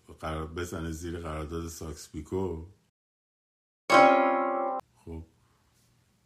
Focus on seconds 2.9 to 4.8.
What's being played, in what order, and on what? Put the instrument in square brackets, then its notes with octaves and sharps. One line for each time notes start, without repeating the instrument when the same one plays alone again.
[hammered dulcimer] G3 C4 [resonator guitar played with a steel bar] C#4 F4 C#5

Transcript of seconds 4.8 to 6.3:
خب.